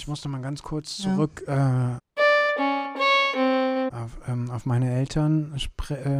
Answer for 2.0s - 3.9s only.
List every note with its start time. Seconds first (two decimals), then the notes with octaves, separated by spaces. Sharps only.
2.18 D5
2.59 C#4
2.97 C#5
3.36 C4